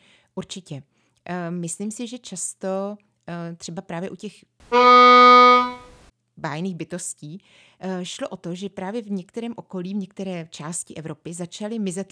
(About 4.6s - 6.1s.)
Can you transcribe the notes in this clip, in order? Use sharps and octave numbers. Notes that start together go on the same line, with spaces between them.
B3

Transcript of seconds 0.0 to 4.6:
Určitě. Eh, myslím si, že často eh, třeba právě u těch